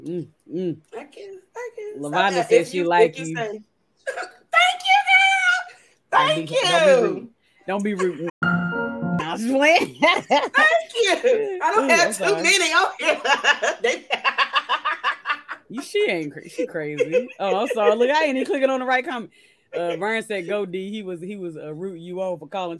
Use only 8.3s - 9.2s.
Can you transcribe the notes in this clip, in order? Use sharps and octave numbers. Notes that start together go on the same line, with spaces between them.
F3 F6
A#3 C#4
F3